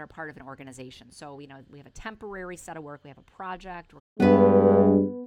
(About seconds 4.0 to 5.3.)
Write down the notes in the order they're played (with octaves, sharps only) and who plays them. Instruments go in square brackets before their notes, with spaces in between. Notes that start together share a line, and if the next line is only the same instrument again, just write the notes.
[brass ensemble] G2 G#3 [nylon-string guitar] B3 B4